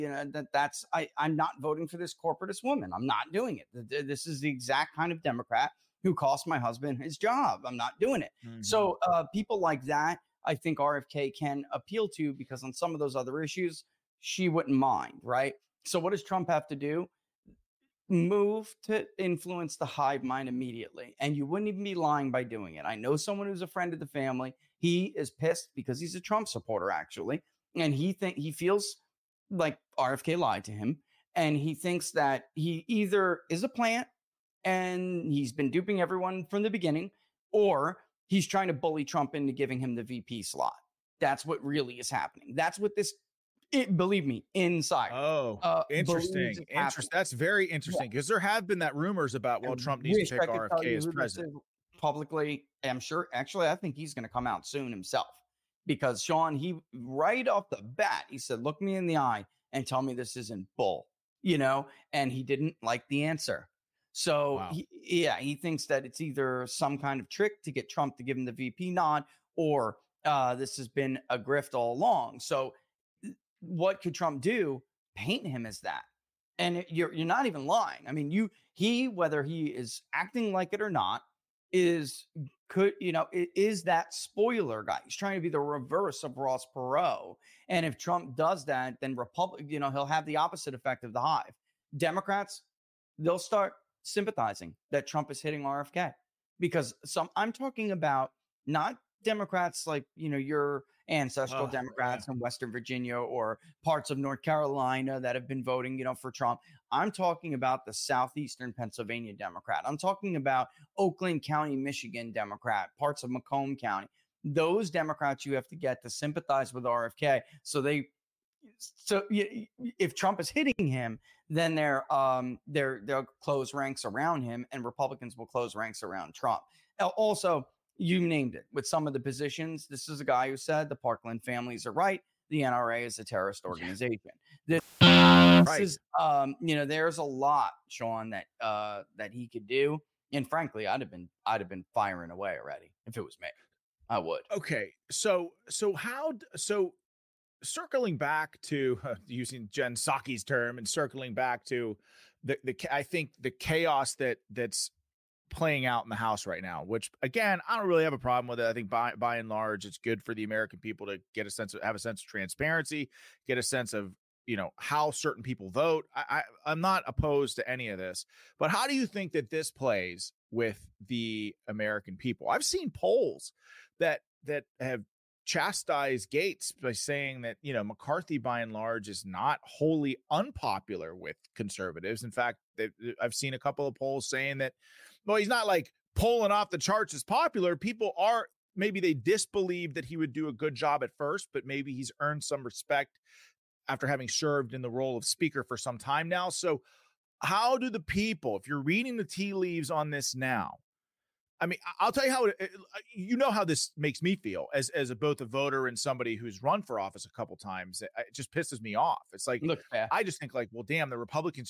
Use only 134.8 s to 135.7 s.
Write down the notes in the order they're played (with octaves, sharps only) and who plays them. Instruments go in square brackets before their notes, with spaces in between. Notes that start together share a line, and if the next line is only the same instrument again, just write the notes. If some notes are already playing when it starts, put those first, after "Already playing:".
[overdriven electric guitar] F3 C4